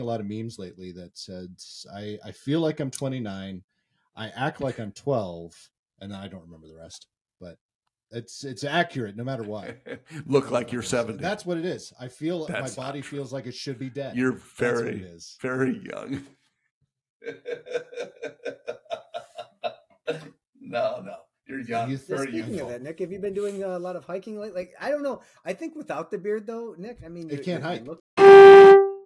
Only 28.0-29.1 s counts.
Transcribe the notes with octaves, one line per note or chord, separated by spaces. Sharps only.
G4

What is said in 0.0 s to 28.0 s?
lot of memes lately that said I I feel like I'm 29, I act like I'm 12, and I don't remember the rest. But It's it's accurate no matter what. Look like you're 70. That's what it is. I feel That's my body true. feels like it should be dead. you're That's what it very, is. very young. no, no. You're young. You- very speaking youthful. of that, Nick, have you been doing a lot of hiking? Like, like I don't know. I think without the beard, though, Nick, I mean, you- can't you hike. look